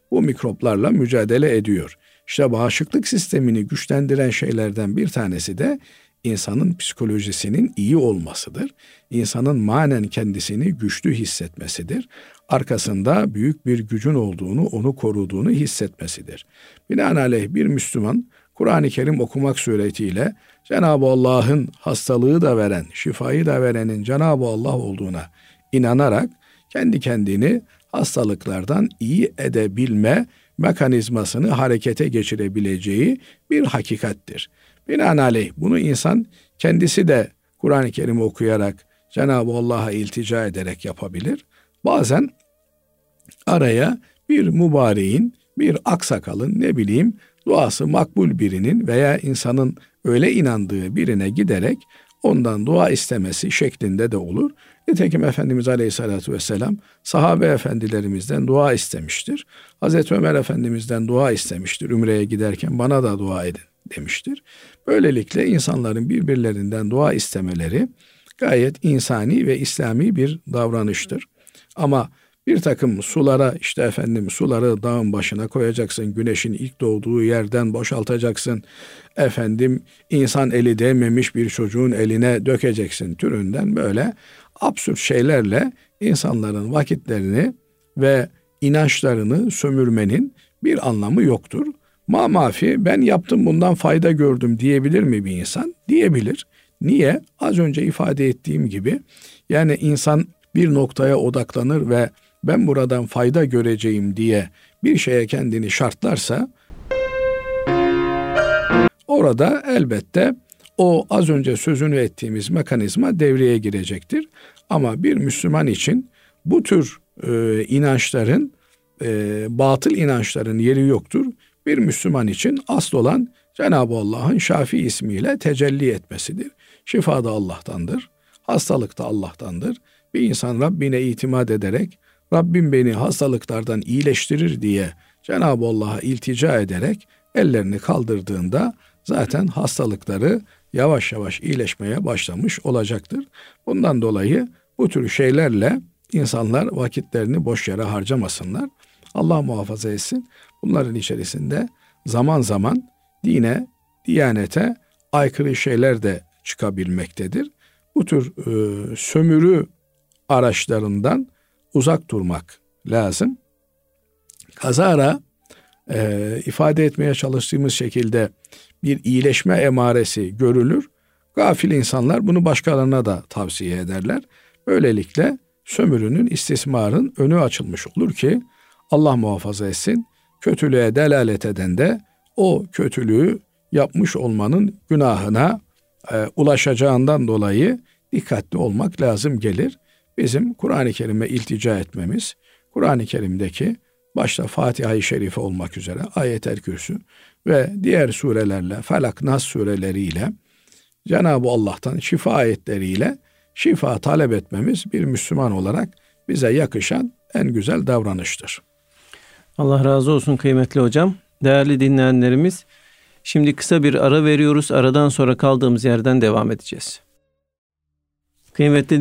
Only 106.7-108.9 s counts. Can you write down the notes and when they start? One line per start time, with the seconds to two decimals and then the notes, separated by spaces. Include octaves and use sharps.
106.91 C5
107.67 C#3 F4
108.35 D5 D#5 F6 G6
108.70 A2 E3 F3 A#3 F4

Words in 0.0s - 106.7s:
bu mikroplarla mücadele ediyor. İşte bağışıklık sistemini güçlendiren şeylerden bir tanesi de insanın psikolojisinin iyi olmasıdır. İnsanın manen kendisini güçlü hissetmesidir. Arkasında büyük bir gücün olduğunu, onu koruduğunu hissetmesidir. Binaenaleyh bir Müslüman Kur'an-ı Kerim okumak suretiyle Cenab-ı Allah'ın hastalığı da veren, şifayı da verenin Cenab-ı Allah olduğuna inanarak kendi kendini hastalıklardan iyi edebilme mekanizmasını harekete geçirebileceği bir hakikattir. Binaenaleyh bunu insan kendisi de Kur'an-ı Kerim okuyarak Cenab-ı Allah'a iltica ederek yapabilir. Bazen araya bir mübareğin, bir aksakalın ne bileyim duası makbul birinin veya insanın öyle inandığı birine giderek ondan dua istemesi şeklinde de olur. Nitekim Efendimiz Aleyhisselatü Vesselam sahabe efendilerimizden dua istemiştir. Hazreti Ömer Efendimizden dua istemiştir. Ümre'ye giderken bana da dua edin demiştir. Böylelikle insanların birbirlerinden dua istemeleri gayet insani ve İslami bir davranıştır. Ama bir takım sulara işte efendim suları dağın başına koyacaksın. Güneşin ilk doğduğu yerden boşaltacaksın. Efendim insan eli değmemiş bir çocuğun eline dökeceksin türünden böyle absürt şeylerle insanların vakitlerini ve inançlarını sömürmenin bir anlamı yoktur. Ma mafi ben yaptım bundan fayda gördüm diyebilir mi bir insan? Diyebilir. Niye? Az önce ifade ettiğim gibi yani insan bir noktaya odaklanır ve ben buradan fayda göreceğim diye bir şeye kendini şartlarsa